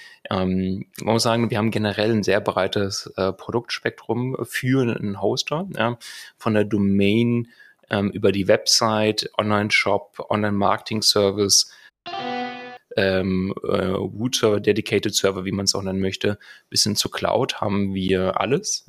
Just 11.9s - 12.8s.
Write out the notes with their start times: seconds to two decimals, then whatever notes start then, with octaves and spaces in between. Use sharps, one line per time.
12.07 F4
12.13 G4
12.20 B3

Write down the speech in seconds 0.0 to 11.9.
Ähm, man muss sagen, wir haben generell ein sehr breites äh, Produktspektrum für einen Hoster, ja, von der Domain ähm, über die Website, Online-Shop, Online-Marketing-Service,